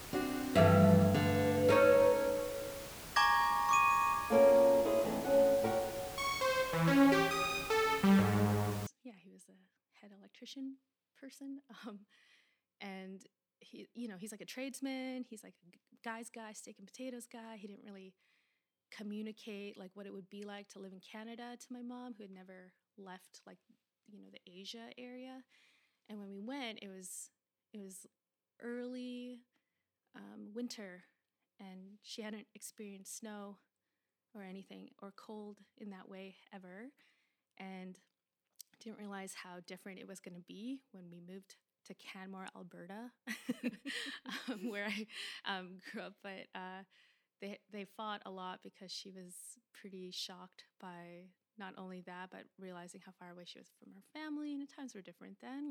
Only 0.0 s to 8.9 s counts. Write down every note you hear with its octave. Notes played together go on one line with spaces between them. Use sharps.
C4 D4 F#4
G2 E3 F3 A3 B4 E5
D3
C#4 D#4 A4 C#5
G#5 A#5 C#6 D6 G#6 A#6
C#6 D6 D#7
B2 A#3 C#4 F4 A4 F5
D#4 E4 G#4 C5 C#5
E3 G#3 A3 C4 D4
D2 C#3 C#4 F#5
F#4 G4 A#4 B4 C#5 F#5
C#6
C5
E3
C#4
G4
D#6
A4
G3
G#2
G#2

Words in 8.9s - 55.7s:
yeah he was the head electrician person. Um, and he you know he's like a tradesman. He's like a guy's guy steak and potatoes guy. He didn't really communicate like what it would be like to live in Canada to my mom who had never left like you know the Asia area and when we went it was it was early um, winter and she hadn't experienced snow or anything or cold in that way ever and didn't realize how different it was going to be when we moved to Canmore, Alberta, um, where I um, grew up. But uh, they they fought a lot because she was pretty shocked by not only that but realizing how far away she was from her family and the times were different then